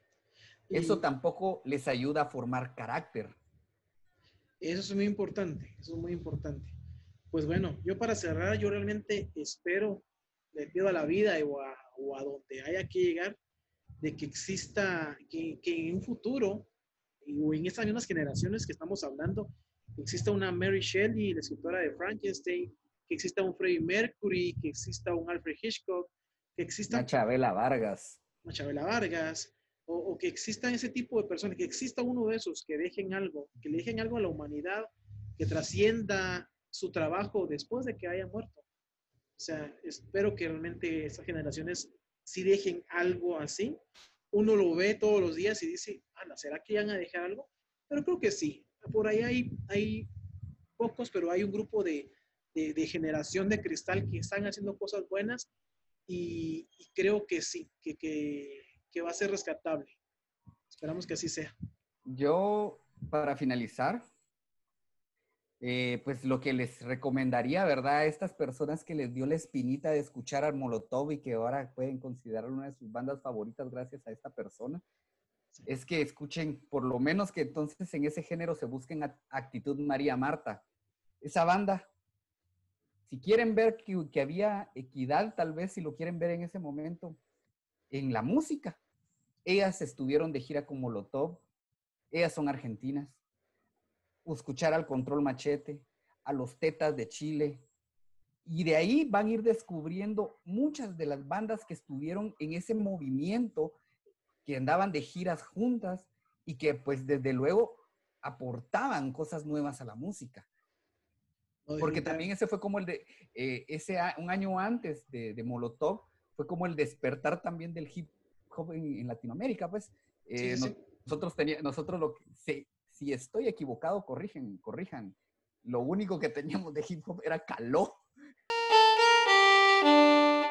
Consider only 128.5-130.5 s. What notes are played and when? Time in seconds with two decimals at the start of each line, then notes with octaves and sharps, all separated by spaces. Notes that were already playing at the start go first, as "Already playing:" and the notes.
Already playing: A#4
128.70 A4
128.98 A#4
129.27 G4
129.84 D4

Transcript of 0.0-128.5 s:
Eso tampoco les ayuda a formar carácter. Eso es muy importante, eso es muy importante. Pues bueno, yo para cerrar, yo realmente espero, le pido a la vida o a, o a donde haya que llegar, de que exista, que, que en un futuro, o en estas mismas generaciones que estamos hablando, exista una Mary Shelley, la escritora de Frankenstein, que exista un Freddie Mercury, que exista un Alfred Hitchcock, que exista... Una Chabela Vargas. Una Chabela Vargas, o, que existan ese tipo de personas, que exista uno de esos que dejen algo, que le dejen algo a la humanidad, que trascienda su trabajo después de que haya muerto. O sea, espero que realmente estas generaciones sí dejen algo así. Uno lo ve todos los días y dice, Ana, ¿será que van a dejar algo? Pero creo que sí. Por ahí hay, hay pocos, pero hay un grupo de, de, generación de cristal que están haciendo cosas buenas y, creo que sí, que, que, que, va a ser rescatable. Esperamos que así sea. Yo, para finalizar, eh, pues lo que les recomendaría, ¿verdad? A estas personas que les dio la espinita de escuchar al Molotov y que ahora pueden considerar una de sus bandas favoritas gracias a esta persona, es que escuchen, por lo menos que entonces en ese género se busquen actitud María Marta. Esa banda si quieren ver que, había equidad, tal vez si lo quieren ver en ese momento, en la música. Ellas estuvieron de gira con Molotov, ellas son argentinas. Escuchar al Control Machete, a los Tetas de Chile. Y de ahí van a ir descubriendo muchas de las bandas que estuvieron en ese movimiento, que andaban de giras juntas y que pues desde luego aportaban cosas nuevas a la música. Porque también ese fue como el de, eh, ese un año antes de, Molotov, fue como el despertar también del hip hop en, Latinoamérica, pues. Eh, nosotros teníamos, nosotros lo que, si, estoy equivocado, corrigen, corrijan. Lo único que teníamos de hip hop era caló.